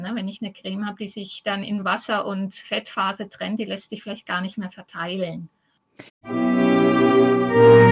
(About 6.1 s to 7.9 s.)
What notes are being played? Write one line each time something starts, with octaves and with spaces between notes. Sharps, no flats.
B2 F#3 C#4 E4 G4
A#2 F#3 B3 D4 A#4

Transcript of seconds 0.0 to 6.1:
Ne? Wenn ich eine Creme habe, die sich dann in Wasser und Fettphase trennt, die lässt sich vielleicht gar nicht mehr verteilen.